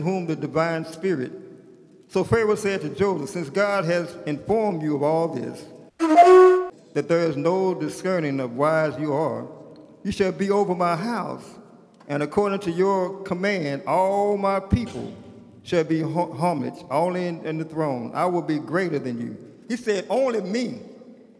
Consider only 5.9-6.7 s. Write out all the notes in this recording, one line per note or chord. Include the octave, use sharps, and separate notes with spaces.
E4
D#4
F5
F#4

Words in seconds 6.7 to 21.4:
that there is no discerning of wise you are, you shall be over my house. and according to your command, all my people shall be homage, only in, in the throne. I will be greater than you. He said, only me